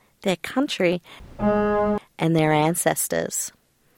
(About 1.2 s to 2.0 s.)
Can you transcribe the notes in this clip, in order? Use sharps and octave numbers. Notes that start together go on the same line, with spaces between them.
G#3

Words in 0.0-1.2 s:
their country,